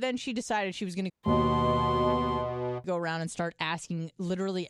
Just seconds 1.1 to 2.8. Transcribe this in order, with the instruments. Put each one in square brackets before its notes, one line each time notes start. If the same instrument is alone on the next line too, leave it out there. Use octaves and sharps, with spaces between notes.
[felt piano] D#2 [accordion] B2 [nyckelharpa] C6